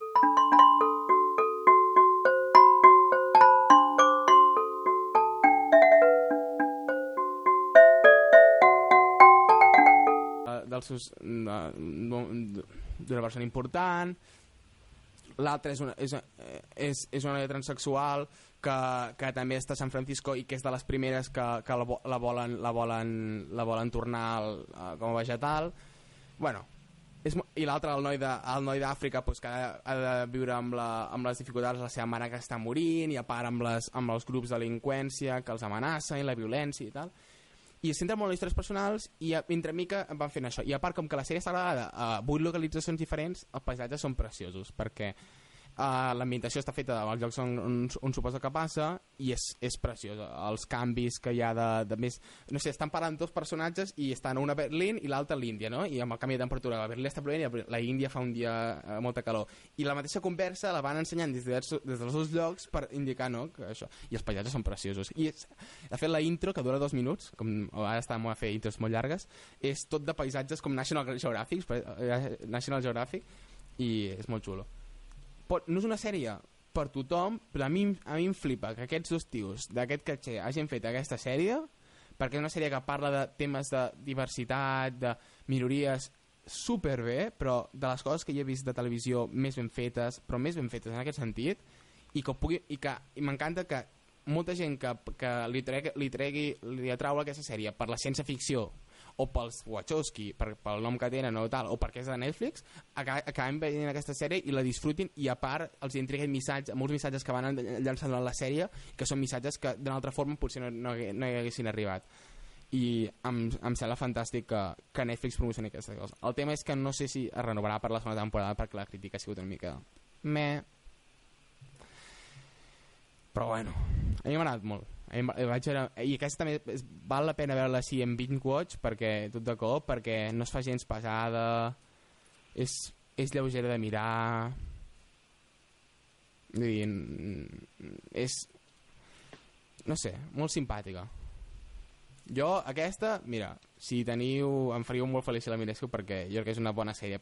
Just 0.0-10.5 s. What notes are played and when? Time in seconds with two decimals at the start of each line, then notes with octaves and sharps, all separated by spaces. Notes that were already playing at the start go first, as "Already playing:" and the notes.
Already playing: A4
0.16 B5
0.23 D4
0.37 C6
0.52 D4 B5
0.59 C6
0.81 A4
1.09 F#4
1.38 A4
1.67 F#4
1.96 F#4
2.25 C5
2.55 F#4 B5
2.84 F#4
3.12 C5
3.35 A5
3.41 C5 B5
3.70 D4 C6
3.98 C5 D6
4.28 F#4 C6
4.57 A4
4.86 F#4
5.15 A4 A5
5.44 D4 G5
5.72 D4 E5
5.82 F#5
5.92 E5
6.02 B4
6.31 D4
6.60 D4
6.89 C5
7.17 F#4
7.46 F#4
7.75 C5 E5
8.04 A4 D5
8.33 C5 E5
8.62 F#4 F#5
8.91 F#4 F#5
9.20 F#4 G5
9.49 A4 A5
9.61 G5
9.74 D4 F#5
9.86 G5
10.07 A4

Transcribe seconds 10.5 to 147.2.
dels seus de- d'una persona important l'altre és, una, és, eh, és, és una noia transexual que, que també està a San Francisco i que és de les primeres que, que la, la, volen, la, volen, la volen tornar al, a, com a vegetal. Bueno, és, i l'altre, el noi noi d'Àfrica pues, que ha, ha de viure amb, la, amb les dificultats de la seva mare que està morint i a part amb, les, amb els grups de delinqüència que els amenacen i la violència i tal i es centra molt en històries personals i a- entre mica van fent això. I a part com que la sèrie està gravada a vuit localitzacions diferents els paisatges són preciosos perquè uh, l'ambientació està feta als llocs on, on, on suposa que passa i és, és preciós els canvis que hi ha de, de més no sé, estan parlant dos personatges i estan una a Berlín i l'altra a l'Índia no? i amb el canvi de temperatura la Berlín està plovent i la- Índia fa un dia uh, molta calor i la mateixa conversa la van ensenyant des, de, des dels dos llocs per indicar no? que això. i els paisatges són preciosos i és, de fet la intro que dura dos minuts com ara està molt a fer intros molt llargues és tot de paisatges com National Geographic eh, National Geographic i és molt xulo pot, no és una sèrie per tothom, però a mi, a mi em flipa que aquests dos tios d'aquest caché hagin fet aquesta sèrie, perquè és una sèrie que parla de temes de diversitat, de minories, superbé, però de les coses que jo he vist de televisió més ben fetes, però més ben fetes en aquest sentit, i que, pugui, i que m'encanta que molta gent que, que li, tregui, li, tregui, li atrau aquesta sèrie per la ciència-ficció o pels Wachowski, per, pel nom que tenen o tal, o perquè és de Netflix, aca- acabem veient aquesta sèrie i la disfrutin i a part els intriguen missatges, molts missatges que van llançant a la sèrie que són missatges que d'una altra forma potser no, no, no hi haguessin arribat i em, em sembla fantàstic que, que Netflix promocioni aquesta cosa. El tema és que no sé si es renovarà per la segona temporada perquè la crítica ha sigut una mica... Meh. Però bueno, a mi m'ha agradat molt. Vaig veure, I aquesta també és, val la pena veure-la així en binge watch perquè tot de cop, perquè no es fa gens pesada, és, és lleugera de mirar, vull dir, és no sé, molt simpàtica. Jo, aquesta, mira, si teniu... Em faríeu molt feliç si la miréssiu perquè jo crec que és una bona sèrie